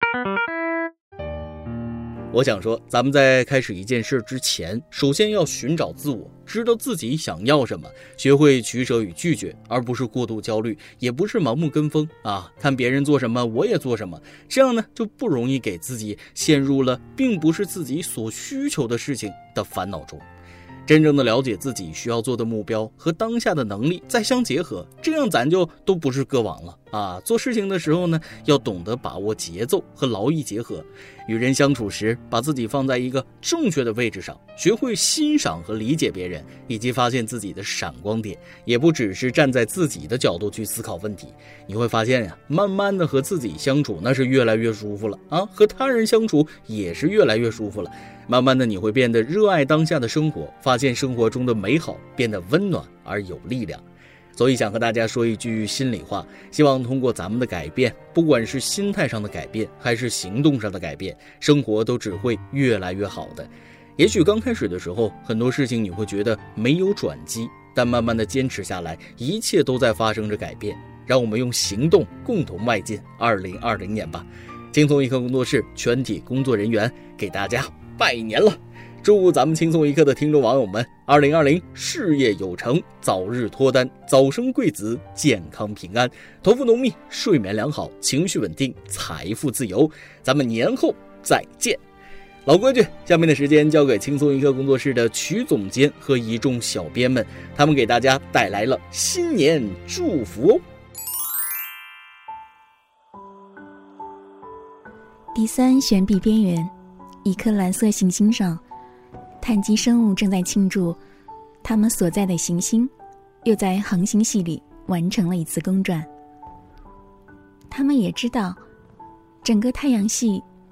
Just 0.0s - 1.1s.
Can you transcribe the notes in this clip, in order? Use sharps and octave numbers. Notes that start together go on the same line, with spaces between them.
A#4
B3
G3
A#4
E4